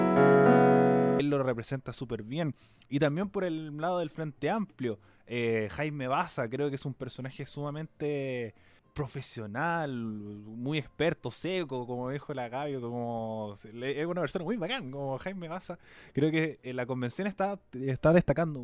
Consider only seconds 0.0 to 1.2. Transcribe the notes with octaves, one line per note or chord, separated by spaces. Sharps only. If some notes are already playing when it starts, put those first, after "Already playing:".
Already playing: C#3 F#3 B3 E4
C#3
B3